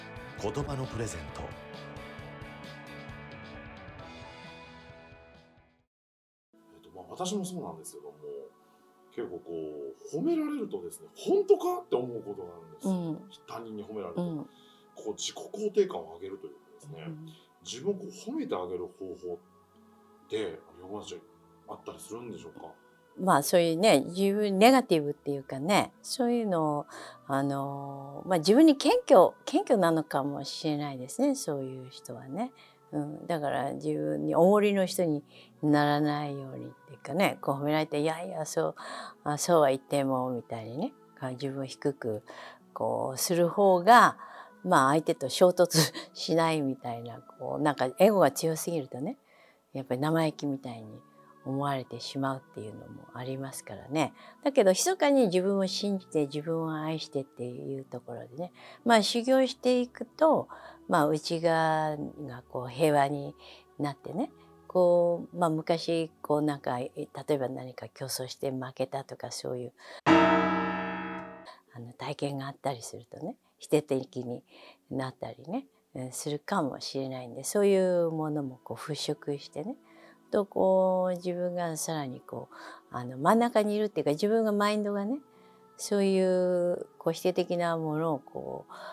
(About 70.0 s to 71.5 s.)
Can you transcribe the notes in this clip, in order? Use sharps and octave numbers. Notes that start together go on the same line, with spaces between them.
C2 F#2 D#4 E4 A#5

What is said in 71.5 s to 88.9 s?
あの体験があったりするとね、否定的になったりね、するかもしれないんで、そういうものもこう払拭してね、とこう自分がさらにこうあの真ん中にいるっていうか自分がマインドがねそういうこう否定的なものをこう